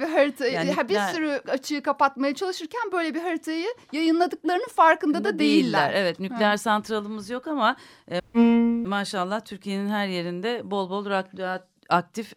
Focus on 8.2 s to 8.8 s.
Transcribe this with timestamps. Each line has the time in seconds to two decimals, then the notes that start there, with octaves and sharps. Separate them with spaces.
8.35 A#3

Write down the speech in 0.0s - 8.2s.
bir harita Yani ha, bir sürü açığı kapatmaya çalışırken böyle bir haritayı yayınladıklarının farkında da değiller. Evet nükleer santralımız yok ama e,